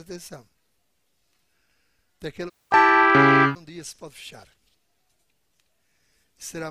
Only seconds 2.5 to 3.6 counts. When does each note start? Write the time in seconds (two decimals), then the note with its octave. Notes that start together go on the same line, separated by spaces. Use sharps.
2.72 E4 G4 G5 A5
3.15 C#3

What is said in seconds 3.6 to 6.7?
um dia se pode fechar. Será